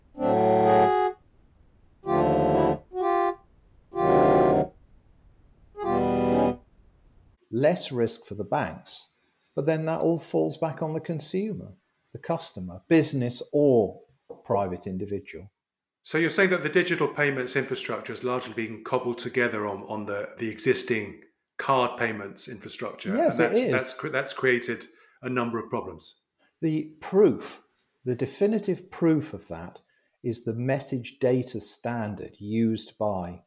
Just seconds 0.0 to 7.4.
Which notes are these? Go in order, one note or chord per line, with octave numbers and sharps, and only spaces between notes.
A2 F#3 A3 C4 D4
F#4 G#4
D#2 D3 F3 A3 F4 G4
E4 F#4
F#4
F4 G4
D2 C3 D#3 F#3 F4 G4
G#4
E2 B2 G3 B3 F4 G4
C#4 D#4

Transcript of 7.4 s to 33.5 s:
less risk for the banks, but then that all falls back on the consumer, the customer, business or private individual. So you're saying that the digital payments infrastructure is largely being cobbled together on, on the, the existing card payments infrastructure. Yes, and that's, it is. That's, that's created a number of problems. The proof, the definitive proof of that is the message data standard used by